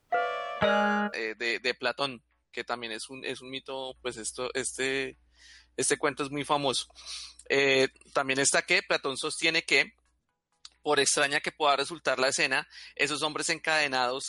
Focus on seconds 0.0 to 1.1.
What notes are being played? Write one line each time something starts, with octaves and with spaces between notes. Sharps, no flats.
B4 C#5 D5 E5 F5
G#3 G#4 A#4 D5 D#5 D6 F6 F#6